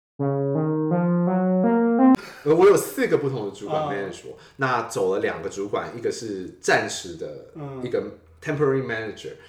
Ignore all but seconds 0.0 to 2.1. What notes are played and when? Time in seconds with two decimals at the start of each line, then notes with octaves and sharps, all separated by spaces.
0.19 C#3
0.55 D#3
0.91 F3
1.27 F#3
1.64 A#3
1.99 C4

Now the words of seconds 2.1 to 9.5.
呃我有四个不同的主管啊。manage 我，那走了两个主管，一个是暂时的嗯。一个 temporary manager，